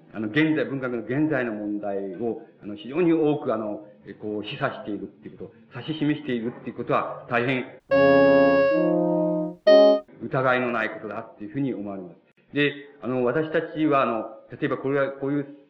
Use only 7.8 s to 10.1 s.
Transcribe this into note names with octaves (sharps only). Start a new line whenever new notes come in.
F2 C#3 C#5
F3 D#4
G#3 C#4 F#4 D#5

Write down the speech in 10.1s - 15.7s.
疑いのないことだっていうふうに思われます。で、あの、私たちは、あの、例えばこれは、こういう